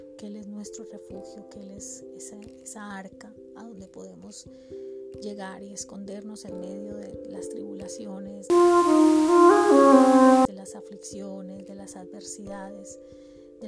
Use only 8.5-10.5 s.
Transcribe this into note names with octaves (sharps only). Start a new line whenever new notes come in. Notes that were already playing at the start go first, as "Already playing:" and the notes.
Already playing: F4
D#4
F4
G#4
C#4
C4